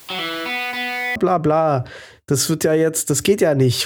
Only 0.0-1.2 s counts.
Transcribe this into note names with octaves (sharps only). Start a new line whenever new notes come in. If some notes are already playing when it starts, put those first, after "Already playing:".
F#3
E3
B3
B3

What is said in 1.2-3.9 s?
bla bla. Das wird ja jetzt, das geht ja nicht,